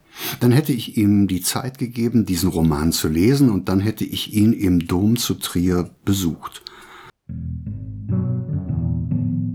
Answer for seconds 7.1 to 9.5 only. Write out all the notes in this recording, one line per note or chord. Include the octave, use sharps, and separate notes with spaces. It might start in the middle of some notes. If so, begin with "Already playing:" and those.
E1
G#1
G2 B2 D3 F#3
F#2 D3
G#1 E2 A#2
A2 D#3 F3 B3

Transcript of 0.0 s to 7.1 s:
Dann hätte ich ihm die Zeit gegeben, diesen Roman zu lesen, und dann hätte ich ihn im Dom zu Trier besucht.